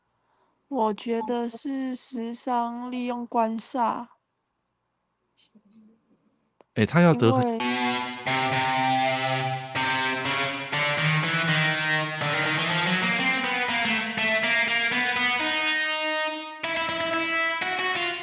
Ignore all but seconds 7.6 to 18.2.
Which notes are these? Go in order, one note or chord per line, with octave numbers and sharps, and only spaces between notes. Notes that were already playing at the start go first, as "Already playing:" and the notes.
Already playing: B2
C3
C3
C3
C#3
D3
D#3
E3
D#3
D3
D#3
D#3
E3
F3
F#3
A#3
C4
B3
A#3
A3
A3
A#3
A#3
B3
B3
D#4
E4
E4
E4
E4
E4
F#4
F#4
F4